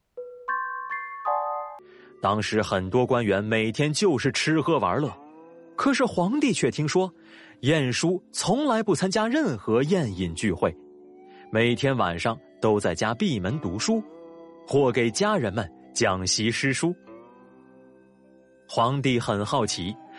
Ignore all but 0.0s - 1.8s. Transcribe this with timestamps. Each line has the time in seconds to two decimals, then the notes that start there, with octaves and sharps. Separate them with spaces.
0.17 B4
0.48 C6 C#6 G6 A6
0.90 C#6 A6 C7
1.25 D5 F#5 G#5 A5 C6 D#6